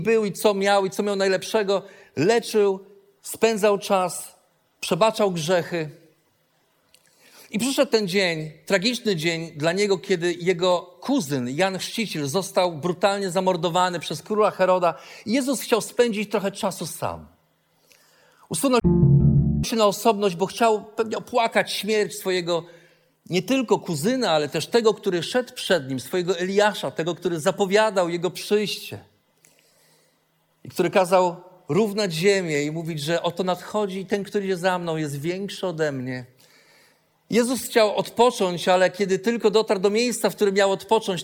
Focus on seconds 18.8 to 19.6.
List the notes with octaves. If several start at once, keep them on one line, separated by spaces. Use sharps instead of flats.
D2 F3
C#3
D2
D2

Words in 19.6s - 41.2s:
się na osobność, bo chciał pewnie opłakać śmierć swojego nie tylko kuzyna, ale też tego, który szedł przed nim, swojego Eliasza, tego, który zapowiadał jego przyjście i który kazał równać ziemię i mówić, że oto nadchodzi ten, który jest za mną, jest większy ode mnie. Jezus chciał odpocząć, ale kiedy tylko dotarł do miejsca, w którym miał odpocząć,